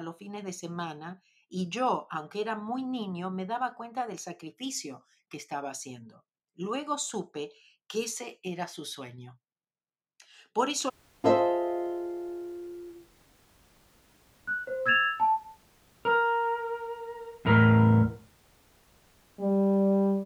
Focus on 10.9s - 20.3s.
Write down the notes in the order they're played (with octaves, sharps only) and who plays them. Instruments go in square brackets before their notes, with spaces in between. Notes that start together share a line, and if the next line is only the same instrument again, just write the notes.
[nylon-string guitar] F4 G#4 A4 C5 D#5 E5
[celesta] F#6
C5
E6 G#6 A6 E7 F7
A5
[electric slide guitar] A#4
E2 A2 A#4
[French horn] G3